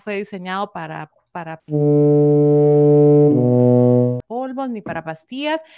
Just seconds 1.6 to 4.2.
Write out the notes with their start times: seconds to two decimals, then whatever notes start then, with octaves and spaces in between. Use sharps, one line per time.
1.71 D3
3.31 B2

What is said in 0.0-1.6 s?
fue diseñado para para